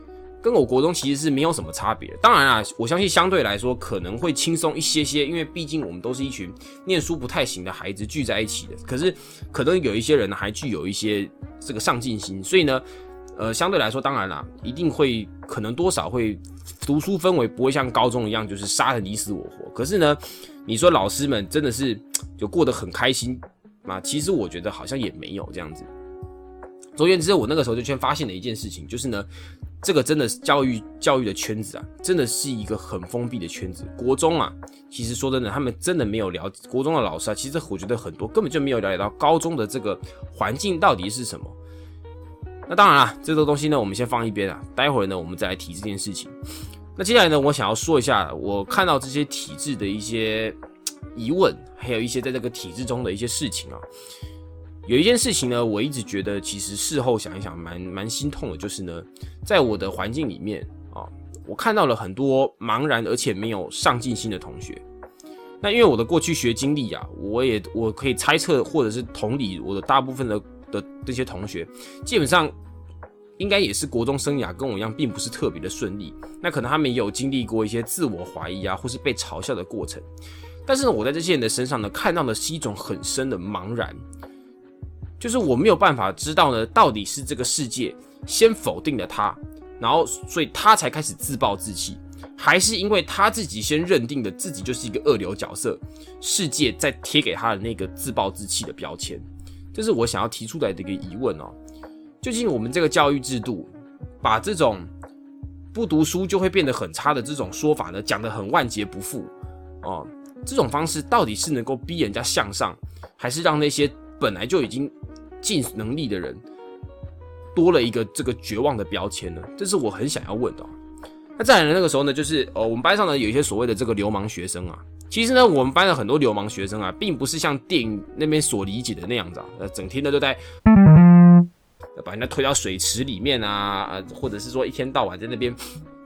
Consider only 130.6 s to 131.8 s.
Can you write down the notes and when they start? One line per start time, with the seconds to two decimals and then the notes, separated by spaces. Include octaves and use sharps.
130.66 A3
130.76 G3
130.86 D#3
130.96 F3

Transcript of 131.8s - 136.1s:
把人家推到水池里面啊， 或者是说一天到晚在那边